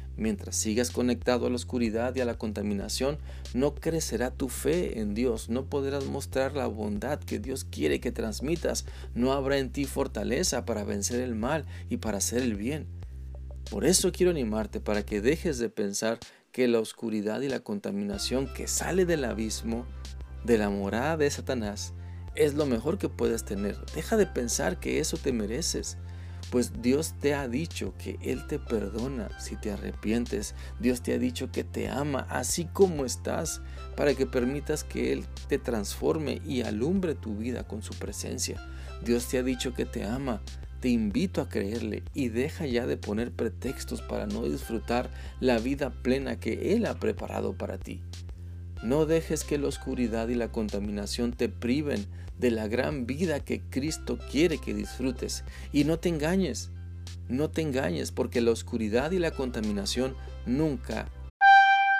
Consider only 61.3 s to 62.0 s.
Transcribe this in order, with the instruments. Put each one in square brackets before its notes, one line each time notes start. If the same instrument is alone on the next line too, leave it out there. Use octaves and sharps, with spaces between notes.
[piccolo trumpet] G5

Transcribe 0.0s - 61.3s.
Mientras sigas conectado a la oscuridad y a la contaminación, no crecerá tu fe en Dios, no podrás mostrar la bondad que Dios quiere que transmitas, no habrá en ti fortaleza para vencer el mal y para hacer el bien. Por eso quiero animarte para que dejes de pensar que la oscuridad y la contaminación que sale del abismo, de la morada de Satanás, es lo mejor que puedes tener. Deja de pensar que eso te mereces. Pues Dios te ha dicho que Él te perdona si te arrepientes. Dios te ha dicho que te ama así como estás para que permitas que Él te transforme y alumbre tu vida con su presencia. Dios te ha dicho que te ama. Te invito a creerle y deja ya de poner pretextos para no disfrutar la vida plena que Él ha preparado para ti. No dejes que la oscuridad y la contaminación te priven de la gran vida que Cristo quiere que disfrutes. Y no te engañes, no te engañes porque la oscuridad y la contaminación nunca